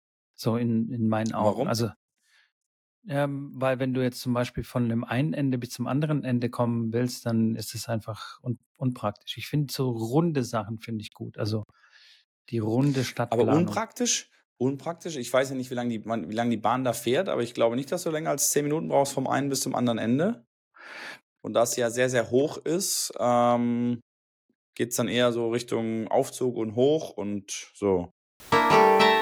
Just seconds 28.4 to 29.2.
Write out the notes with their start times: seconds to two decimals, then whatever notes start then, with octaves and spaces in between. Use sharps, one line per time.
28.52 A#3 D4 E4
28.70 G3 A3 G4 A4
28.99 A3 E5 G5 A5 A#5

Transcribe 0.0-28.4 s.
So in, in meinen Augen. Warum? Also, ähm, weil wenn du jetzt zum Beispiel von dem einen Ende bis zum anderen Ende kommen willst, dann ist es einfach un unpraktisch. Ich finde so runde Sachen finde ich gut. Also die runde Stadtplanung. Aber unpraktisch? Unpraktisch. Ich weiß ja nicht, wie lange die, wie lange die Bahn da fährt, aber ich glaube nicht, dass du länger als zehn Minuten brauchst vom einen bis zum anderen Ende. Und da es ja sehr, sehr hoch ist, ähm, geht es dann eher so Richtung Aufzug und hoch und so.